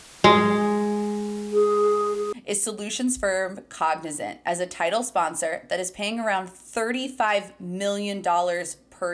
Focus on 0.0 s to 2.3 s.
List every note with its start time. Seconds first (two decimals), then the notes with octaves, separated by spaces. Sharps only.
0.24 G#3
1.53 G#4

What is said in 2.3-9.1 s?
is solutions firm Cognizant as a title sponsor that is paying around $35 million per